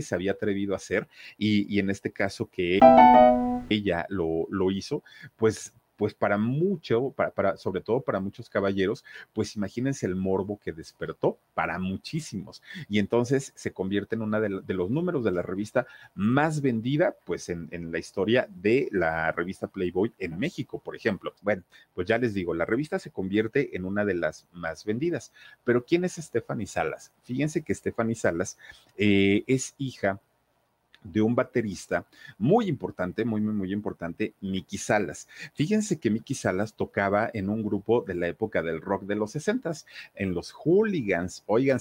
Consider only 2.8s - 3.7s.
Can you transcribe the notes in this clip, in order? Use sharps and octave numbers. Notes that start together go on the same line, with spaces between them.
B3 E5 G5
F#5 A5
D#5 F#5